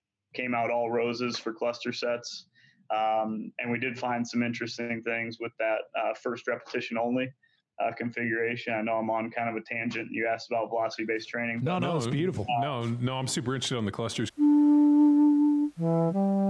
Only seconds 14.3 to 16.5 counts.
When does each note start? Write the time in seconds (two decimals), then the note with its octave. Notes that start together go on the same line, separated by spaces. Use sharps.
14.38 D4
15.77 E3
16.12 G3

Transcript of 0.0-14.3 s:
came out all roses for cluster sets. Um, and we did find some interesting things with that uh, first repetition only uh, configuration. I know I'm on kind of a tangent. You asked about velocity based training. No, no, it's beautiful. No, no, I'm super interested on the clusters.